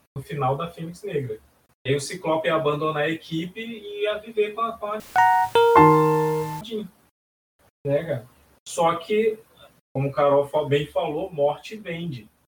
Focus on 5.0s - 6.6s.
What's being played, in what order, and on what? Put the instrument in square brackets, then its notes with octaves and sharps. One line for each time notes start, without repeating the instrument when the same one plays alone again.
[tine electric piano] F#5 A#5
A#4
[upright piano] D#3 A5 C6